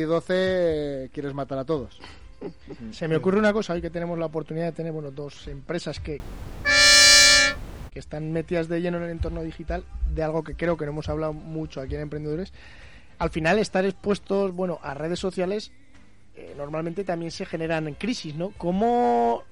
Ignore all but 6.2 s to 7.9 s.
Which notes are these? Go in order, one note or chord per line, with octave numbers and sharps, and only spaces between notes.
C#4 D5